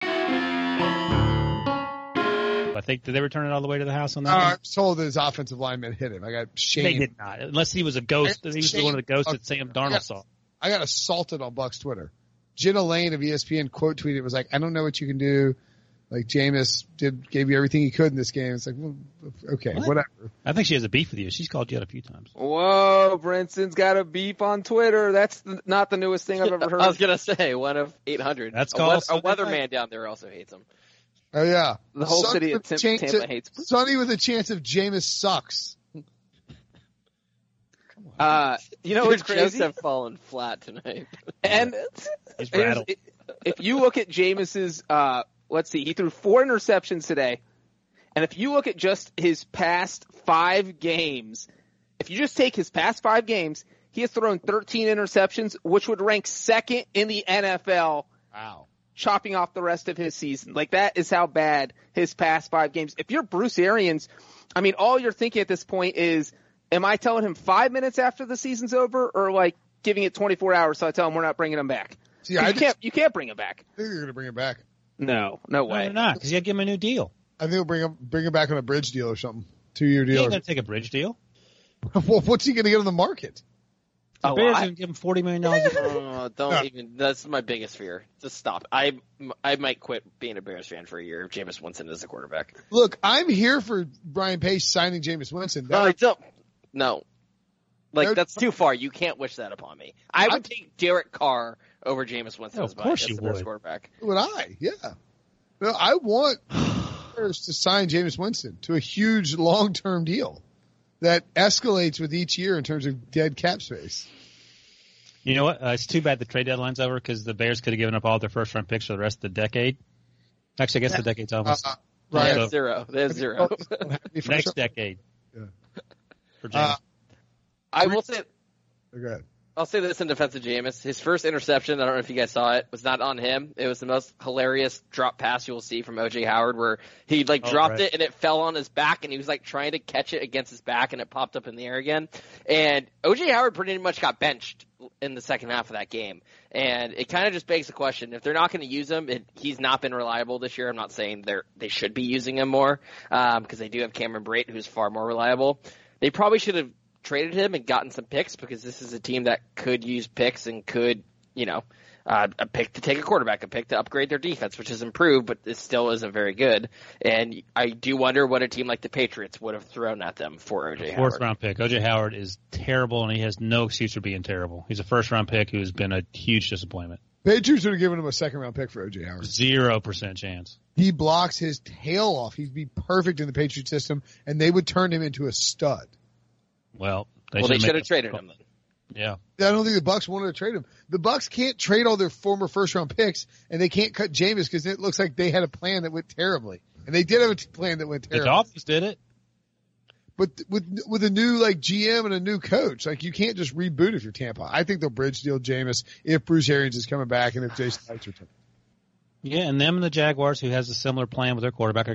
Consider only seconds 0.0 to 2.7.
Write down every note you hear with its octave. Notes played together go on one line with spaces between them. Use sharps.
E4 F#4
C4 F4
F3 E4 C#5 A5 B5
D2 A2
C#4
A#3 F4 G#4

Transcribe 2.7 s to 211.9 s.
I think did they return it all the way to the house on that? Uh, I was told his offensive lineman hit him. I got shamed. They did not, unless he was a ghost. He was one of the ghosts that Sam Darnold I got, saw. I got assaulted on Buck's Twitter. Jenna Laine of ESPN quote tweeted was like, "I don't know what you can do." Like Jameis did, gave you everything he could in this game. It's like, well, okay, what? whatever. I think she has a beef with you. She's called you out a few times. Whoa, Brinson's got a beef on Twitter. That's the, not the newest thing I've ever heard. I was gonna say one of 800. That's a called a weatherman down there also hates him. Oh yeah, the whole Sunny city of Tim- Tampa of, hates. Sonny with a chance of Jameis sucks. Uh, you know Your what's crazy? have fallen flat tonight. And He's here's- rattled. if you look at Jameis's, uh, let's see, he threw four interceptions today. And if you look at just his past five games, if you just take his past five games, He has thrown 13 interceptions, which would rank second in the NFL. Wow. Chopping off the rest of his season. Like that is how bad his past five games. If you're Bruce Arians, I mean, all you're thinking at this point is, am I telling him five minutes after the season's over or like giving it 24 hours so I tell him we're not bringing him back? See, you just- can't, you can't bring him back. I think they're going to bring him back. No, No, no way. they're not, because you got to give him a new deal. I think we'll bring him bring him back on a bridge deal or something. Two year He deal. ain't going to take a bridge deal. well, what's he going to get on the market? Oh, the Oh, Bears I- going to give him $40 million. Oh, don't even. That's my biggest fear. Just stop. I I might quit being a Bears fan for a year if Jameis Winston is a quarterback. Look, I'm here for Ryan Pace signing Jameis Winston. No, I don't. No, like that's too far. You can't wish that upon me. I would take Derek Carr over Jameis Winston Oh, as of my course as you the Bears would. quarterback. would I? Yeah. No, I want Bears to sign Jameis Winston to a huge long term deal that escalates with each year in terms of dead cap space. You know what? Uh, it's too bad the trade deadline's over because the Bears could have given up all their first round picks for the rest of the decade. Actually, I guess the decade's almost Uh, They Ryan, have zero. There's zero. next decade. Yeah. For Jameis. Uh, I will say. Go ahead. I'll say this in defense of Jameis. His first interception, I don't know if you guys saw it, was not on him. It was the most hilarious drop pass you will see from OJ Howard where he like Oh, dropped right. it and it fell on his back and he was like trying to catch it against his back and it popped up in the air again. And OJ Howard pretty much got benched in the second half of that game. And it kind of just begs the question, if they're not going to use him, it, he's not been reliable this year. I'm not saying they're, they should be using him more, um, cause they do have Cameron Brate who's far more reliable. They probably should have traded him and gotten some picks because this is a team that could use picks and could, you know, uh, a pick to take a quarterback, a pick to upgrade their defense, which has improved, but it still isn't very good. And I do wonder what a team like the Patriots would have thrown at them for OJ Fourth round pick. OJ Howard is terrible, and he has no excuse for being terrible. He's a first round pick who's been a huge disappointment. Patriots would have given him a second round pick for OJ Howard. Zero percent chance. He blocks his tail off. He'd be perfect in the Patriot system, and they would turn him into a stud. Well, they well, they should should have traded him then. Yeah. I don't think the Bucks wanted to trade him. The Bucks can't trade all their former first round picks, and they can't cut Jameis because it looks like they had a plan that went terribly, and they did have a t- plan that went terribly. The terribly. Dolphins did it. But with with a new like GM and a new coach, like you can't just reboot if you're Tampa. I think they'll bridge deal Jameis if Bruce Arians is coming back and if Jason Licht's return. Yeah, and them and the Jaguars, who has a similar plan with their quarterback, are